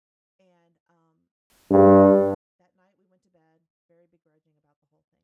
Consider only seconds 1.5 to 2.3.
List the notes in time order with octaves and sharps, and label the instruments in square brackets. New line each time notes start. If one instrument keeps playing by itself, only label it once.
[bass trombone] G2